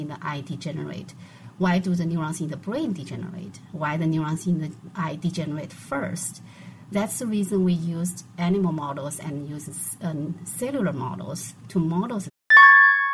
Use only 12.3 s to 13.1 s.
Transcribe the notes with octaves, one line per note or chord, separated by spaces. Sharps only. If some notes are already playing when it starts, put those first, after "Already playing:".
A6
C#6
G#6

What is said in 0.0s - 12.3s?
in the eye degenerate? Why do the neurons in the brain degenerate? Why the neurons in the eye degenerate first? That's the reason we used animal models and use um, cellular models to model the